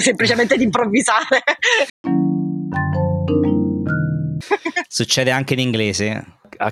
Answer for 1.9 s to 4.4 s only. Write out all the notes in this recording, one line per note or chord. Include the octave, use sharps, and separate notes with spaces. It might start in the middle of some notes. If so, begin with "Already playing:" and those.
D#3 F#3 A#3 C#4 E4
F#2 D3 G5 C6 A6
F#2 F3 C5 A5
C4 D4 D#4 A#4
G3 A#3 D4 E4
C3 D#3 F6 F#6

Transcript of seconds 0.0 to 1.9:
semplicemente di improvvisare.